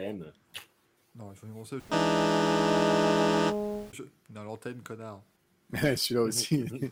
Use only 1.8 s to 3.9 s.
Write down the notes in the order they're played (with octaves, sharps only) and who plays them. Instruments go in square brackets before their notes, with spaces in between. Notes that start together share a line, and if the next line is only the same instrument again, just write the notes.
[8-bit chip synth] E3 D4 D#4 [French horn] G#3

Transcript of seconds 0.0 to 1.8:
même. Non, il faut me penser.